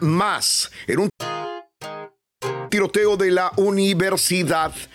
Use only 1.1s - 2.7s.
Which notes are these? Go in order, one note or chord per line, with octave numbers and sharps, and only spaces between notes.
D#3 G#3 F4 G#4
D#3 G#3
C3 D#3 A#3 G#4 C5